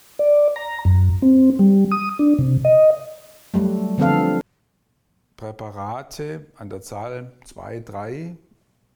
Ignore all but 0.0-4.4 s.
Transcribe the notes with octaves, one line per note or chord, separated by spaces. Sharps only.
D5
A#5
F#2
C4
G3
D#6
D4
C3
D#5
F#3 G3 A3
D3 F3 B3 C4 A4 F5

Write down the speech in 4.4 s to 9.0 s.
Präparate an der Zahl zwei, drei